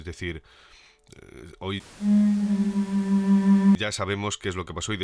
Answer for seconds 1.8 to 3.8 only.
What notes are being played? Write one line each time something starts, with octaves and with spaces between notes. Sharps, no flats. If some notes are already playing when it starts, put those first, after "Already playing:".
G#3
G3